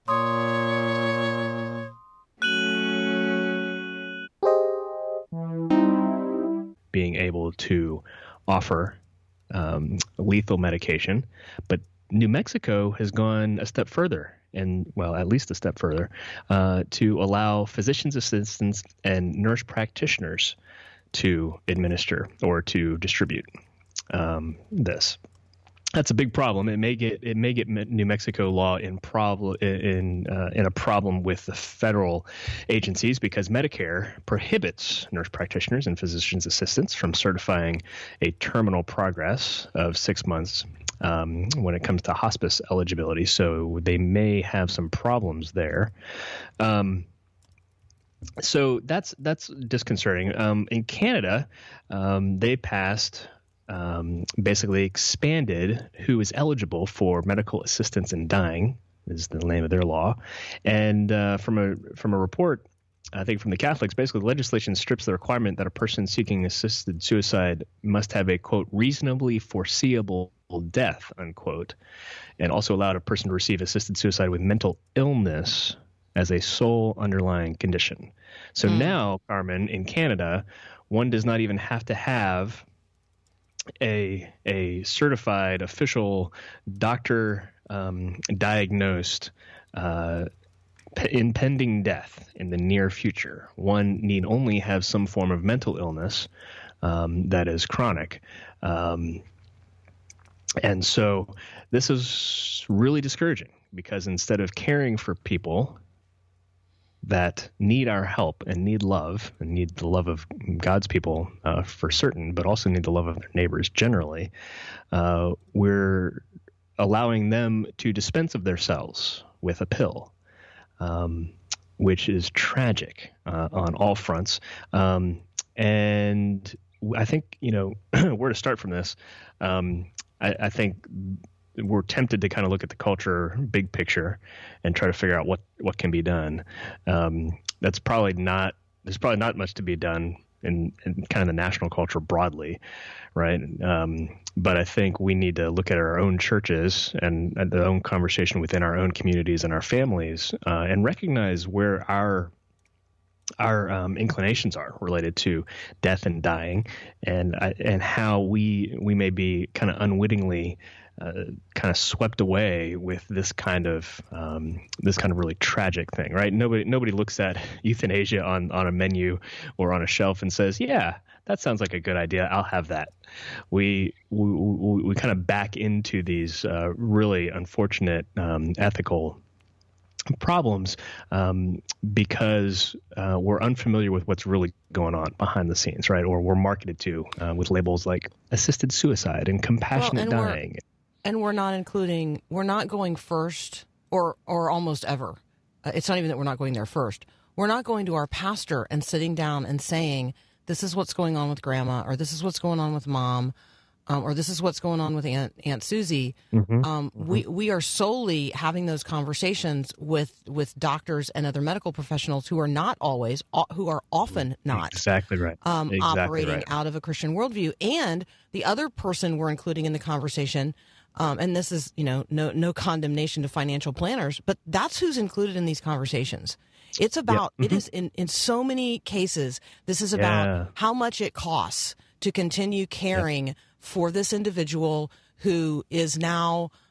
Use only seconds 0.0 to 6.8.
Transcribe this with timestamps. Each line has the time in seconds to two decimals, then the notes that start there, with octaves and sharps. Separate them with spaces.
0.08 A#2 C#5 C6 D#6
2.42 F#3 A3 C#4 F#6 D#7 F#7
4.43 G4 G#4 C5 D#5
5.32 E3
5.70 G3 C4 D#4 E4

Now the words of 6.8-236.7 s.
being able to offer um, lethal medication, but New Mexico has gone a step further. And well, at least a step further, uh, to allow physician's assistants and nurse practitioners to administer or to distribute um, this. That's a big problem. It may get it may get New Mexico law in problem in uh, in a problem with the federal agencies because Medicare prohibits nurse practitioners and physicians assistants from certifying a terminal progress of six months um, when it comes to hospice eligibility. So they may have some problems there. Um, so that's that's disconcerting. Um, in Canada, um, they passed um, basically expanded who is eligible for medical assistance in dying is the name of their law, and uh, from a from a report. I think from the Catholics, basically, the legislation strips the requirement that a person seeking assisted suicide must have a quote reasonably foreseeable death unquote, and also allowed a person to receive assisted suicide with mental illness as a sole underlying condition. So Hmm. now, Carmen, in Canada, one does not even have to have a a certified official doctor um, diagnosed uh, p- impending death in the near future. One need only have some form of mental illness um, that is chronic. Um, and so this is really discouraging because instead of caring for people that need our help and need love and need the love of God's people uh, for certain, but also need the love of their neighbors generally, uh, we're allowing them to dispense of themselves with a pill, um, which is tragic uh, on all fronts. Um, and I think, you know, where to start from this, um, I, I think we're tempted to kind of look at the culture big picture and try to figure out what what can be done. Um, that's probably not there's probably not much to be done in, in kind of the national culture broadly, right? Um, but I think we need to look at our own churches and, the own conversation within our own communities and our families, uh, and recognize where our our um, inclinations are related to death and dying, and uh, and how we we may be kind of unwittingly kind of swept away with this kind of um, this kind of really tragic thing, right? Nobody nobody looks at euthanasia on on a menu or on a shelf and says, "Yeah, that sounds like a good idea. I'll have that." We we, we, we kind of back into these uh, really unfortunate um, ethical problems um, because uh, we're unfamiliar with what's really going on behind the scenes, right? Or we're marketed to uh, with labels like assisted suicide and compassionate and we're- dying. And we're not including we're not going first or or almost ever Uh, it's not even that we're not going there first we're not going to our pastor and sitting down and saying this is what's going on with grandma or this is what's going on with mom um, or this is what's going on with aunt aunt susie um, we we are solely having those conversations with with doctors and other medical professionals who are not always who are often not Exactly right. um, exactly operating right. out of a Christian worldview. And the other person we're including in the conversation, um, and this is you know no no condemnation to financial planners, but that's who's included in these conversations. It's about it is in in so many cases. This is about Mm-hmm. Yeah. how much it costs to continue caring for this individual who is now